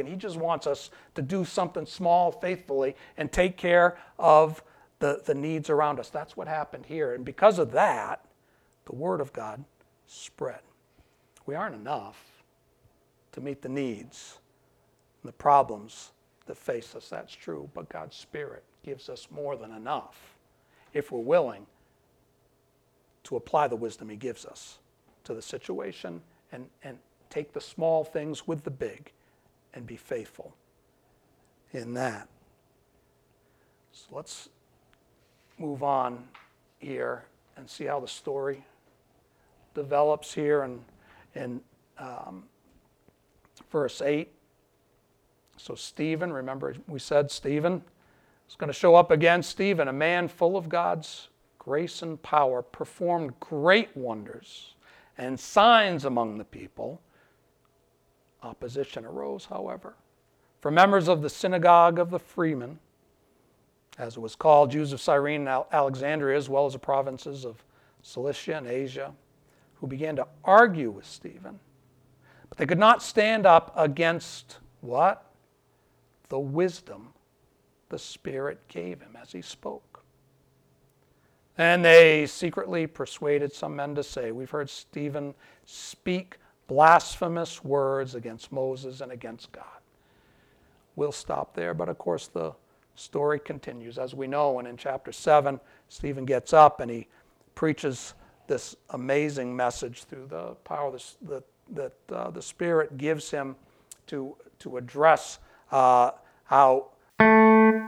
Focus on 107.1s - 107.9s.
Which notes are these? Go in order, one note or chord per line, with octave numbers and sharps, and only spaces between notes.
A3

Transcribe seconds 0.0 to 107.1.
and He just wants us to do something small faithfully and take care of the, the needs around us. That's what happened here. And because of that, the Word of God spread. We aren't enough to meet the needs and the problems that face us. That's true. But God's Spirit gives us more than enough if we're willing to apply the wisdom He gives us to the situation and, and take the small things with the big and be faithful in that. So let's move on here and see how the story develops here in, in um, verse 8. So, Stephen, remember we said Stephen is going to show up again. Stephen, a man full of God's grace and power, performed great wonders and signs among the people. Opposition arose, however, from members of the synagogue of the freemen, as it was called, Jews of Cyrene and Alexandria, as well as the provinces of Cilicia and Asia, who began to argue with Stephen. But they could not stand up against what? The wisdom the Spirit gave him as he spoke. And they secretly persuaded some men to say, We've heard Stephen speak blasphemous words against Moses and against God. We'll stop there, but of course, the story continues. As we know, and in chapter 7, Stephen gets up and he preaches this amazing message through the power the, that uh, the Spirit gives him to, to address uh, how